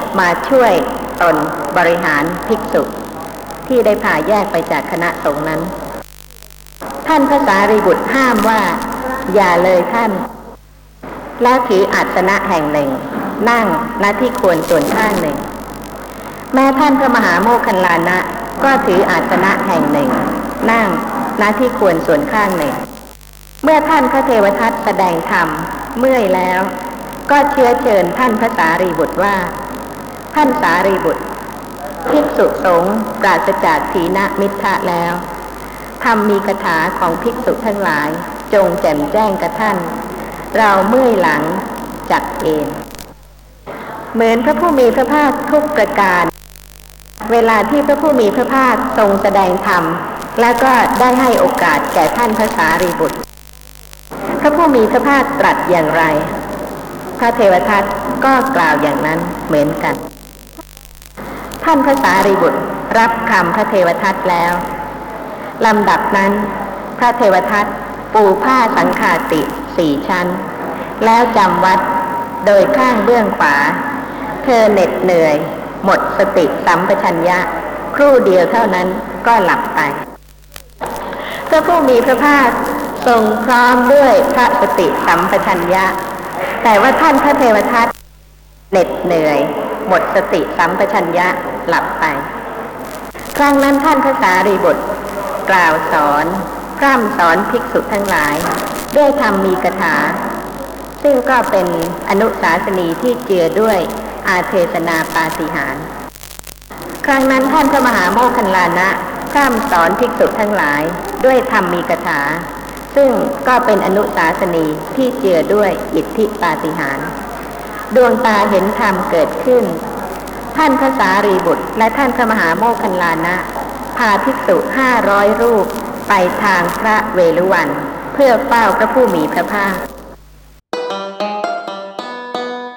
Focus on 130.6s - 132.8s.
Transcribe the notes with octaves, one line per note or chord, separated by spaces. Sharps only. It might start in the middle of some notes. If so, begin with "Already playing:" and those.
B4
G3
G#3
F5
G3
B3
B3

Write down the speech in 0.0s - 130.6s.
มาช่วยตนบริหารภิกษุที่ได้ผ่าแยกไปจากคณะสงฆ์นั้นท่านพระสารีบุตรห้ามว่าอย่าเลยท่านแล้วถืออาสนะแห่งหนึ่งนั่งณที่ควรส่วนข้างหนึ่งแม้ท่านพระมหาโมคคัลลานะก็ถืออาสนะแห่งหนึ่งนั่งณที่ควรส่วนข้างหนึ่งเมื่อท่านพระเทวทัตแสดงธรรมเมื่อยแล้วก็เชื้อเชิญท่านพระสารีบุตรว่าท่านสารีบุตรภิกษุสงฆ์ปราศจากถีนมิทะแล้วทำมีคาถาของภิกษุทั้งหลายจงแจ่มแจ้งกับท่านเราเมื่อยหลังจักเอนเหมือนพระผู้มีพระภาคทุกประการเวลาที่พระผู้มีพระภาคทรงแสดงธรรมแล้วก็ได้ให้โอกาสแก่ท่านพระสารีบุตรพระผู้มีพระภาคตรัสอย่างไรพระเทวทัตก็กล่าวอย่างนั้นเหมือนกันท่านพระสารีบุตรรับคำพระเทวทัตแล้วลำดับนั้นพระเทวทัตปูผ้าสังขาติสี่ชั้นแล้วจำวัดโดยข้างเบื้องขวาเธอเหน็ดเหนื่อยหมดสติสัมปชัญญะครู่เดียวเท่านั้นก็หลับไปพระผู้มีพระภาคทรงพร้อมด้วยพระสติสัมปชัญญะแต่ว่าท่านพระเทวทัตเหน็ดเหนื่อยหมดสติสัมปชัญญะหลับไปครั้งนั้นท่านพระสารีบุตรกล่าวสอนพร่ำสอนภิกษุทั้งหลายด้วยธรรมมีกถาซึ่งก็เป็นอนุสาสนีที่เจือด้วยอาเทศนาปาฏิหารครั้งนั้นท่านพระมหาโมคคัลลานะพร่ำสอนภิกษุทั้งหลายด้วยธรรมมีกถาซึ่งก็เป็นอนุสาสนีที่เจือด้วยอิทธิปาฏิหารดวงตาเห็นธรรมเกิดขึ้นท่านพระสารีบุตร และท่านพระมหาโมคคัลลานะพาภิกษุห้าร้อยรูปไปทางพระเวฬุวันเพื่อเฝ้าพระผู้มีพระภาค